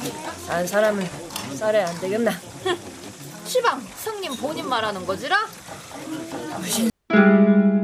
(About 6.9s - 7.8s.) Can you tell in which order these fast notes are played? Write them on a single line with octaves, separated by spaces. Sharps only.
E4 G#3 G3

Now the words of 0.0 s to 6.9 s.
산 사람은 쌀에 안 되겠나. 시방, 성님 본인 말하는 거지라? 무슨